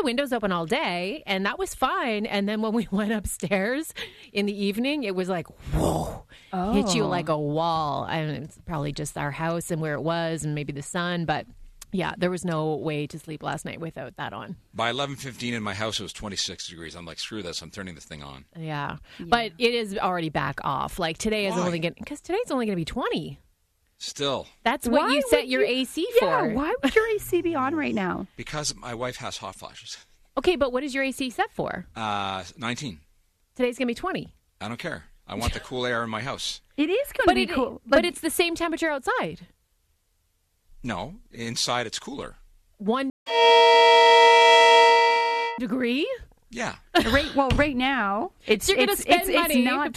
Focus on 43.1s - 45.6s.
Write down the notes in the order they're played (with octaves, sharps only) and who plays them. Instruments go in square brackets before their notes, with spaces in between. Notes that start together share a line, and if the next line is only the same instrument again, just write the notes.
[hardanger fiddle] A#4 E5